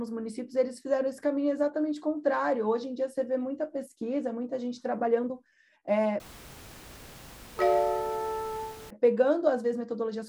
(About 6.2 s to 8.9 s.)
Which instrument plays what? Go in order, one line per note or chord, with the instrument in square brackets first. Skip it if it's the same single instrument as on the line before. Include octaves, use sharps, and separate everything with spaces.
[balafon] F#4 D5 F5 [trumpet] A4